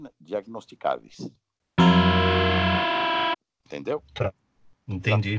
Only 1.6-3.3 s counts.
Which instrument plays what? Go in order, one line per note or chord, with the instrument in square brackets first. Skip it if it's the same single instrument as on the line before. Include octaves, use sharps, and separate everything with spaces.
[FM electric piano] F2 F#3 A#4 [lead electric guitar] E4 F4